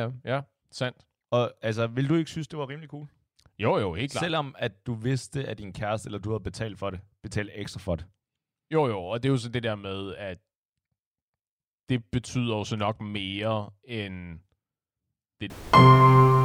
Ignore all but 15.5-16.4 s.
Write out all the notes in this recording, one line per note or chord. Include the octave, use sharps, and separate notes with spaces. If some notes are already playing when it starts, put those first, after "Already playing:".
C3 C6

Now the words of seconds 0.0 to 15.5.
ja, ja, sandt. Og altså, vil du ikke synes, det var rimelig cool? Jo, jo, helt klart. Selvom at du vidste, at din kæreste, eller du havde betalt for det, betalt ekstra for det. Jo, jo, og det er jo så det der med, at det betyder jo så nok mere end det